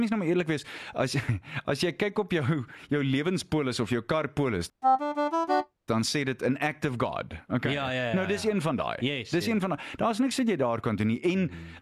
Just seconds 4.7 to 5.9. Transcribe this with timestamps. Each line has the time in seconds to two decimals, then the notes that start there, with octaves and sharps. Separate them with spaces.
4.83 C4
5.00 D4
5.16 D4
5.32 E4
5.48 D4 F#4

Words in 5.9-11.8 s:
dan sê dit an act of God. Okay. Ja, ja, ja, nou dis ja. een van daai. Yes, dis ja. een van daai. Daar's niks wat jy daar kan doen nie. En hmm.